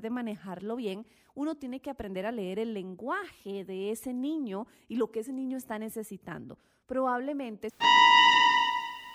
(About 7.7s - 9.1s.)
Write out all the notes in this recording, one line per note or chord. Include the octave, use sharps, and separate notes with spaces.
A#5 B5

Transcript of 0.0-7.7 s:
de manejarlo bien, uno tiene que aprender a leer el lenguaje de ese niño y lo que ese niño está necesitando. Probablemente